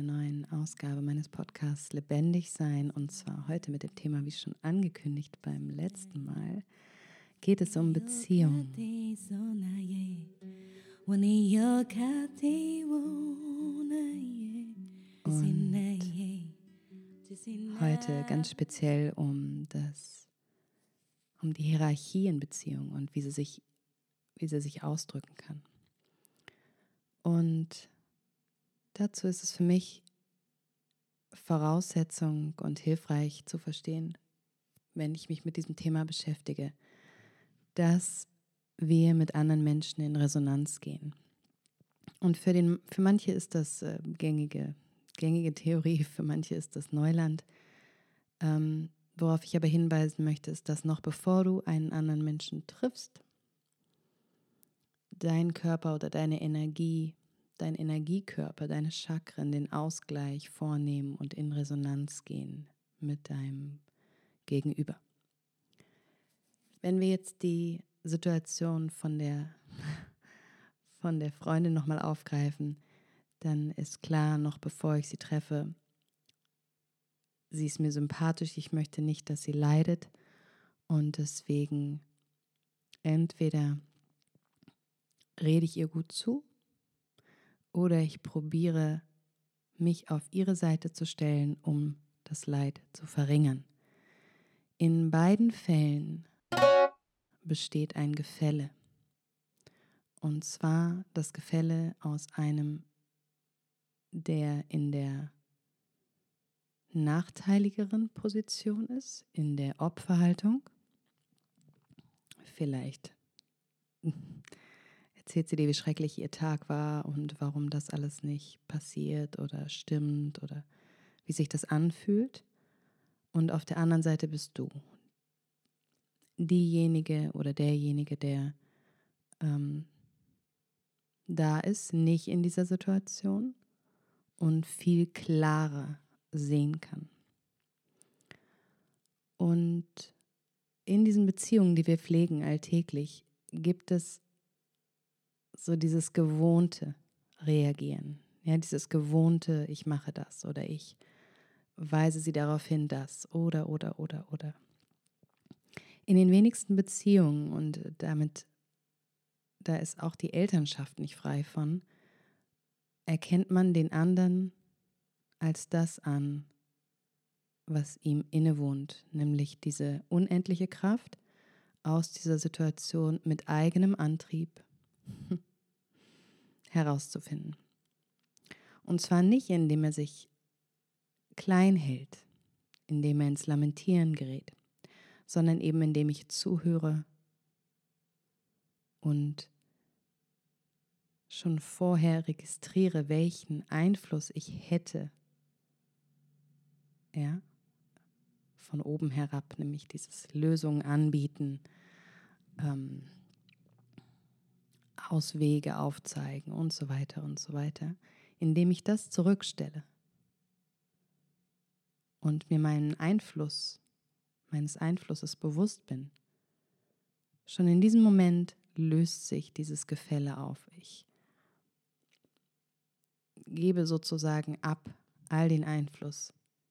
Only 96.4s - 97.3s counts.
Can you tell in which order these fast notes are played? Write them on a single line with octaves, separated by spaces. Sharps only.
F4 F#4 C#4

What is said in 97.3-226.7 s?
besteht ein Gefälle. Und zwar das Gefälle aus einem, der in der nachteiligeren Position ist, in der Opferhaltung. Vielleicht erzählt sie dir, wie schrecklich ihr Tag war und warum das alles nicht passiert oder stimmt oder wie sich das anfühlt. Und auf der anderen Seite bist du diejenige oder derjenige, der ähm, da ist, nicht in dieser Situation und viel klarer sehen kann. Und in diesen Beziehungen, die wir pflegen alltäglich, gibt es so dieses gewohnte Reagieren. Ja, dieses gewohnte, ich mache das oder ich weise sie darauf hin, das oder, oder, oder, oder. In den wenigsten Beziehungen, und damit, da ist auch die Elternschaft nicht frei von, erkennt man den anderen als das an, was ihm innewohnt, nämlich diese unendliche Kraft aus dieser Situation mit eigenem Antrieb herauszufinden. Und zwar nicht, indem er sich klein hält, indem er ins Lamentieren gerät, sondern eben indem ich zuhöre und schon vorher registriere, welchen Einfluss ich hätte. Ja, von oben herab, nämlich dieses Lösungen anbieten, ähm, Auswege aufzeigen und so weiter und so weiter, indem ich das zurückstelle und mir meinen Einfluss meines Einflusses bewusst bin, schon in diesem Moment löst sich dieses Gefälle auf. Ich gebe sozusagen ab all den Einfluss,